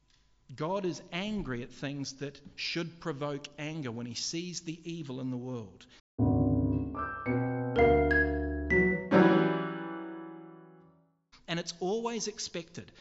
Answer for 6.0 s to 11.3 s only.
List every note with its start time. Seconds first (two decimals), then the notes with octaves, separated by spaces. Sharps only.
6.18 G#1 D2 C#3
6.95 D6 E6 G6
7.26 B2 C4 C#7
7.76 D2 G3 A#4 F5
8.11 G#6
8.70 E3 F#3 B6
9.11 E3 F#3 G3 C#4